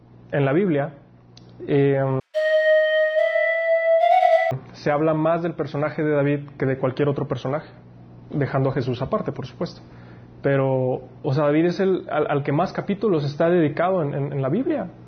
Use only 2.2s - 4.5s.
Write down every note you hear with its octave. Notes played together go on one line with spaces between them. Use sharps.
D#5
E5
F5
F#5
E5
E5